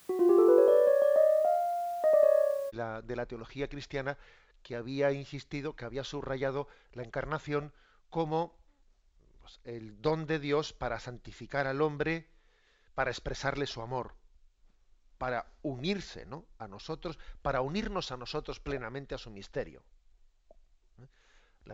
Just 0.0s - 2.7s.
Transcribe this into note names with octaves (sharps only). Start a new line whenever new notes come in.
F#4
F4
G4
A4
B4
C#5
D5
C#5
D5
D#5
F5
D#5
D5
C#5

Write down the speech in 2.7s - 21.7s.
la, de, la, teología cristiana que había insistido, que había subrayado la encarnación como pues, el don de Dios para santificar al hombre, para expresarle su amor, para unirse ¿no? a nosotros, para unirnos a nosotros plenamente a su misterio. La